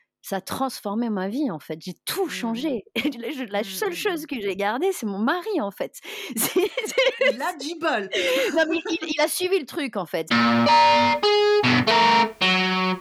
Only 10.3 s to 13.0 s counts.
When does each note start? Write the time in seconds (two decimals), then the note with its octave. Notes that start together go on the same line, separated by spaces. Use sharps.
10.31 A#2
10.66 D5 A#5
11.24 G#4
11.64 G2 B2
11.88 A3 A#4
12.42 F#3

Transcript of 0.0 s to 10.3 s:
ça a transformé ma vie en fait. J'ai tout mm, changé. La seule mm, chose mm. que j'ai gardée, c'est mon mari en fait. C'est- Il a du bol. Non, mais il, il a suivi le truc en fait.